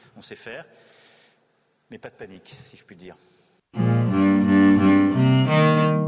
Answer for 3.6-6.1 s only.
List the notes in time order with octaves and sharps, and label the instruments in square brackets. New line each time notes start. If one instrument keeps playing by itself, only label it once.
[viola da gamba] A#2 [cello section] F3 G#3
[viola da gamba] G2 [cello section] G3 A#3
[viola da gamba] G2
[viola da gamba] G2 [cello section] G#3 C4
[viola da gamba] C3 [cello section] G3 A#3
[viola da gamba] D#3 [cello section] G3 A#3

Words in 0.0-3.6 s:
on sait faire. Mais pas de panique, si je puis dire.